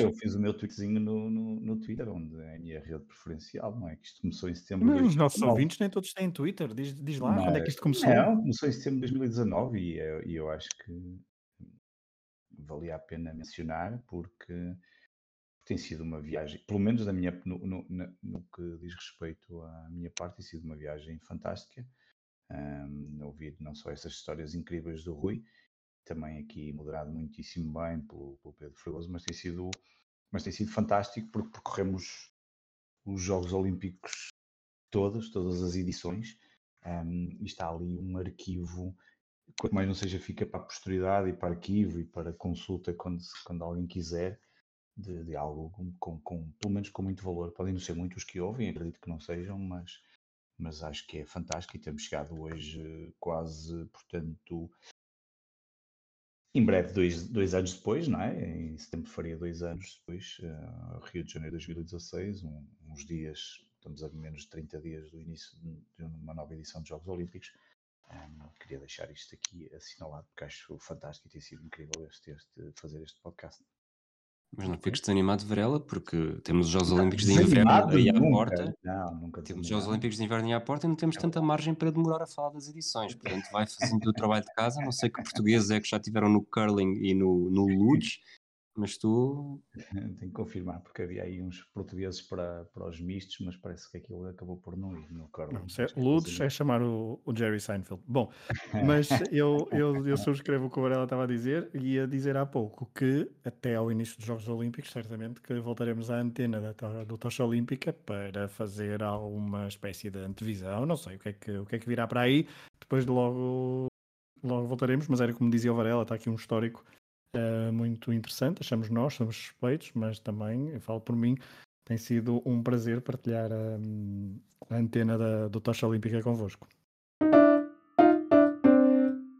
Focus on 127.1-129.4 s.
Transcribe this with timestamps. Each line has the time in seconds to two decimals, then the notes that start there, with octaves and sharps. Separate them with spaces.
127.21 D#4
127.33 D4 E4
127.99 D#4 F4
128.31 D4 E4
128.64 C4 D4